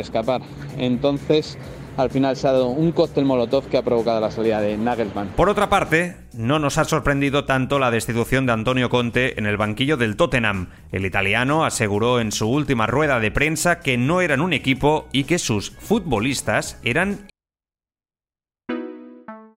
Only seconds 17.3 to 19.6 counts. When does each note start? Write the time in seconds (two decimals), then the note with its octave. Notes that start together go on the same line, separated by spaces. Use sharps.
18.69 B3 D#4 E4 F#4 B4
19.28 A3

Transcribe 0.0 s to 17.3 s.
escapar. Entonces, al final se ha dado un cóctel molotov que ha provocado la salida de Nagelsmann. Por otra parte, no nos ha sorprendido tanto la destitución de Antonio Conte en el banquillo del Tottenham. El italiano aseguró en su última rueda de prensa que no eran un equipo y que sus futbolistas eran